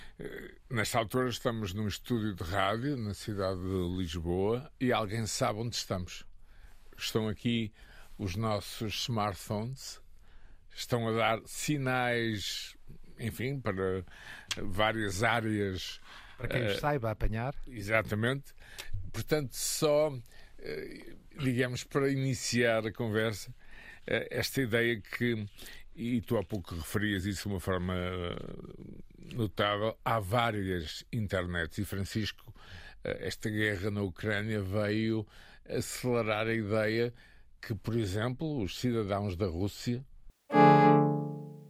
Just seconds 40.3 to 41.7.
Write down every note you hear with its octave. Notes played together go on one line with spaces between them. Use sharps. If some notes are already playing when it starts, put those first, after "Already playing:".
D3 F3 A3 D4 G#4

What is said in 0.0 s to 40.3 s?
Eh, nesta altura estamos num estúdio de rádio na cidade de Lisboa e alguém sabe onde estamos. Estão aqui os nossos smartphones, estão a dar sinais, enfim, para várias áreas. Para quem uh, saiba apanhar. Exatamente. Portanto, só, digamos, para iniciar a conversa, uh, esta ideia que e tu há pouco referias isso de uma forma eh, notável, há várias internets e Francisco, eh, esta guerra na Ucrânia veio acelerar a ideia que, por exemplo, os cidadãos da Rússia,